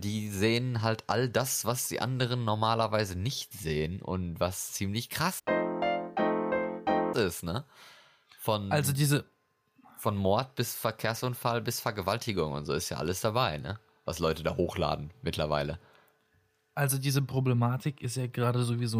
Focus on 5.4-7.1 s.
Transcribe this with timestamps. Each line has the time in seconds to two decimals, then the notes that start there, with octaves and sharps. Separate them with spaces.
5.47 F3 A3 C4 D#4 C5 D#5
5.82 D5 F5
6.17 F3 A3 C4 D#4 D#5 G5
6.52 C5
6.87 F3 A3 C4 D#4 D#5 G5